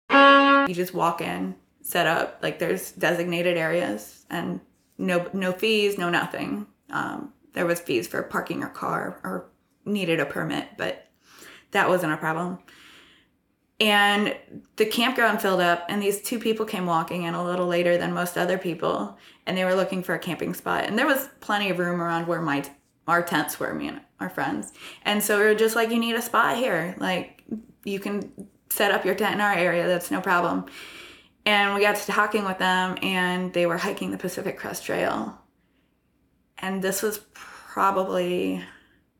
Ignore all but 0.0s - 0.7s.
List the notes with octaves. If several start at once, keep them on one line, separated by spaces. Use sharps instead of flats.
C#4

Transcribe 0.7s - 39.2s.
You just walk in, set up, like there's designated areas and no no fees, no nothing. Um, there was fees for parking your car or needed a permit, but that wasn't a problem. And the campground filled up, and these two people came walking in a little later than most other people, and they were looking for a camping spot. And there was plenty of room around where my our tents were, me and our friends. And so we were just like, you need a spot here. Like, you can set up your tent in our area. That's no problem. And we got to talking with them, and they were hiking the Pacific Crest Trail. And this was probably